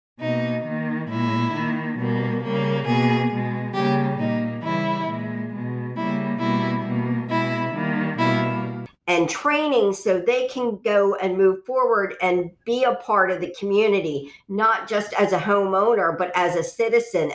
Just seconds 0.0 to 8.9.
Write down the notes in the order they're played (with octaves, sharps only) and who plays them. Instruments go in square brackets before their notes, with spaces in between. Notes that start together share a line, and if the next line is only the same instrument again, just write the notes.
[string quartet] B2 A#3 D#4
D#3 A#3
A#2 G#3 E4
D#3 A#3
B2 G3 A#3
C#3 G3 A#3
B2 A#3 G#4
B2 G#3
C#3 G3 A#3 G4
A#2 A#3 D#4
C#3 E3 G3 E4
A#2 G#3
B2 G#3
C#3 G3 A#3 E4
B2 G3 A#3 E4
B2 A#3
B2 G#3 E4
D#3 G3 A#3
B2 G3 A#3 E4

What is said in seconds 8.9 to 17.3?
and training so they can go and move forward and be a part of the community, not just as a homeowner, but as a citizen,